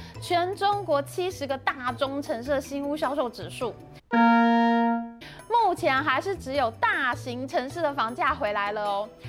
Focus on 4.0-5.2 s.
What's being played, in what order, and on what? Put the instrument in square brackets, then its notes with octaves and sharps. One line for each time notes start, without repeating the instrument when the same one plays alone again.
[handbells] A#3 G#6 [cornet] A#4